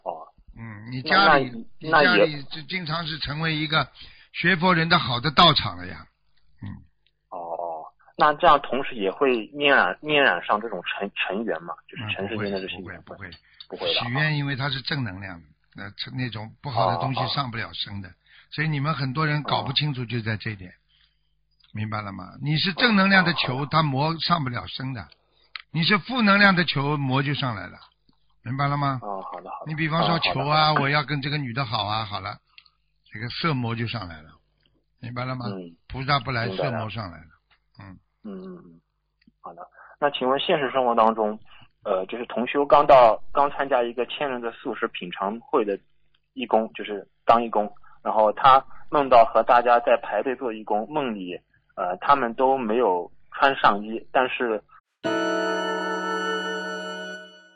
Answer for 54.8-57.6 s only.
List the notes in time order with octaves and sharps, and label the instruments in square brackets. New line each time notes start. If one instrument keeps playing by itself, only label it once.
[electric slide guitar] F#3 D#4 [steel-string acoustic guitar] E4 [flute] A4 [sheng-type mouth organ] F#6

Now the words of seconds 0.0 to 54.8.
哦，嗯，你家里那那也你家里就经常是成为一个学佛人的好的道场了呀。嗯，哦哦，那这样同时也会念染念染上这种尘尘缘嘛，就是嗯尘世间的这些缘不会不会。不会的啊。许愿，因为它是正能量的，那这那种不好的东西上不了身的，所以你们很多人搞不清楚就在这点，明白了吗？你是正能量的球，它魔上不了身的；你是负能量的球，魔就上来了，明白了吗？哦，好的好的。你比方说哦求，啊，我要跟这个女的好啊，好了，这个色魔就上来了，明白了吗嗯菩萨不来，色魔上来了。嗯，嗯嗯嗯，好的。那请问现实生活当中，呃，就是同修刚到刚参加一个千人的素食品尝会的义工，就是当义工，然后他梦到和大家在排队做义工，梦里呃他们都没有穿上衣，但是